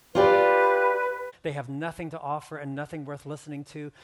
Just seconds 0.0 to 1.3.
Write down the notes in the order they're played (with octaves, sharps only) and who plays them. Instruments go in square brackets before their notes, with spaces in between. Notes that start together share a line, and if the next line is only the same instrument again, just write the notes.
[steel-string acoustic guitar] F4 G4 D5 [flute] B4